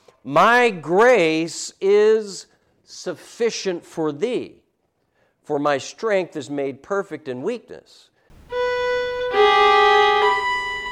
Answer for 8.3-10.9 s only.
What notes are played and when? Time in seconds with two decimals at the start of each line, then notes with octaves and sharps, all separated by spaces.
8.52 B4
9.32 G4 G#4
10.24 B5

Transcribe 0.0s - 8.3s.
My grace is sufficient for thee, for my strength is made perfect in weakness.